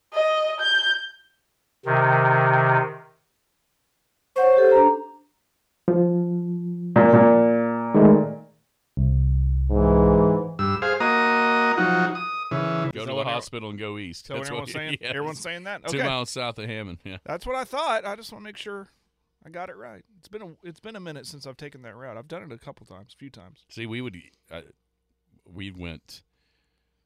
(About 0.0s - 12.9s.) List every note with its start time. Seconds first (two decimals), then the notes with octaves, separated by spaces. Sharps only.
0.13 D#5
0.60 G6
1.86 C3 D#3
4.36 C5 C#5 F#5 C#6
4.57 G4 A4
4.72 D4 A#5
5.88 F3
6.96 A#2
7.13 A#2
7.95 D#3 G#3 A3
8.97 C2
9.70 G#2 E3
10.59 G2 E6
10.82 G#4 C5 F5
11.00 A#3 F#4 D#5 A#5 D#6
11.78 F3 F#3 D#4 F#4
12.15 D#6
12.51 C#3 E3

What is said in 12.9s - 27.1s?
Go to the hospital and go east. so everyone's saying? yes. Everyone's saying that. Two miles south of Hammon. Yeah. that's what I thought. I just want to make sure I got it right. It's been a it's been a minute since I've taken that route. I've done it a couple times, a few times. See, we would uh, we went